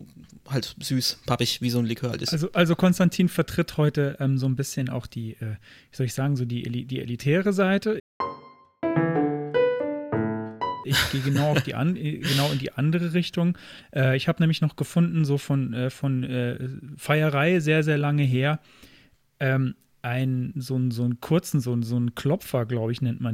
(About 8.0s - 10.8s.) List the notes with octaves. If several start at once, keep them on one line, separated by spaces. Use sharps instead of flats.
C6
E4
E3
D3
B4
D4
A2
B5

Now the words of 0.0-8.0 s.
halt süß, pappig, wie so ein Likör halt ist. Also, also Konstantin vertritt heute ähm, so ein bisschen auch die, äh, wie soll ich sagen, so die, die elitäre Seite.